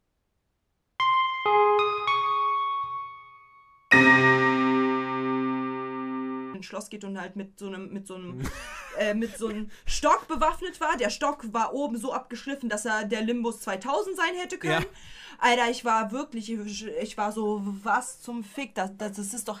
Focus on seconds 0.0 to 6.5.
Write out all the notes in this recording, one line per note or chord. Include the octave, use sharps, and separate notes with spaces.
C6
G#4
D#6
C#6
C3 A#6 D#7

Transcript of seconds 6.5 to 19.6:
ins Schloss geht und halt mit so einem, mit so einem, äh, mit so einem Stock bewaffnet war. Der Stock war oben so abgeschliffen, dass er der Limbus 2000 sein hätte können. Ja. Alter, ich war wirklich, ich war so, was zum Fick, das, das, das ist doch